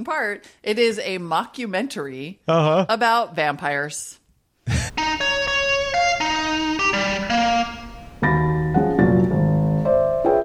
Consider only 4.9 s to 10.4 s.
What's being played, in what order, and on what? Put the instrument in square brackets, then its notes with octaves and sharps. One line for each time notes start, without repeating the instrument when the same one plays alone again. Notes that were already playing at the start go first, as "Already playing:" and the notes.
[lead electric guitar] D#4
C#5
C#5
F5
D#4
G4
G3
A#3
[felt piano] D#2 F#4 B5 A6 A#6
F3 C#4 G#4 F#5
F1 A#2 F#3 F4 A6
G#1
C5 D5 E5
F4 G#4 B4 C#5 E5 G5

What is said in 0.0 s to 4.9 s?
part. It is a mockumentary Uh-huh. about vampires.